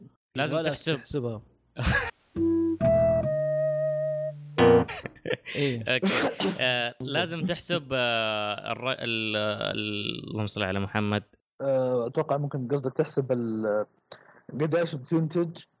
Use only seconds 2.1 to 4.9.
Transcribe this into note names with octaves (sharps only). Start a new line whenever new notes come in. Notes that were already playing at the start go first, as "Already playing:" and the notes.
F#2 E4
E1 A1 E5
D3 D#5
F2 A#2 B3 A#4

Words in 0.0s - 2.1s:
لازم تحسب. تحسبها